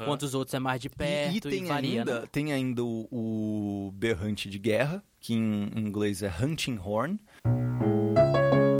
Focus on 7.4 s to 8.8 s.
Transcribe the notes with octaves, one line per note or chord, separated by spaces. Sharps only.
B1
A2 G#3
C#2 E5
C#5
C#3 G#3 C#5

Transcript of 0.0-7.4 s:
enquanto os outros é mais de perto e, e, e tem, varia, ainda, né? tem ainda o, o berrante de guerra, que em inglês é hunting horn.